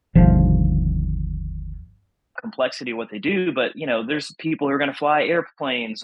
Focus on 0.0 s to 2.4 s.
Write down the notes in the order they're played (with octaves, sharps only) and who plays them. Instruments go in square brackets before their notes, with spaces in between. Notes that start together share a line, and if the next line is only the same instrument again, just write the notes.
[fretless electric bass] G1 D#2 B2 F3